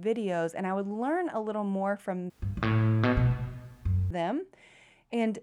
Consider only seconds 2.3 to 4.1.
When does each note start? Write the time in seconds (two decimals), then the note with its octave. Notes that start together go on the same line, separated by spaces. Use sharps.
2.42 G2
2.57 G2
2.62 A2
3.03 B2
3.17 B2
3.85 F#2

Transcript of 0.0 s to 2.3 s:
videos and I would learn a little more from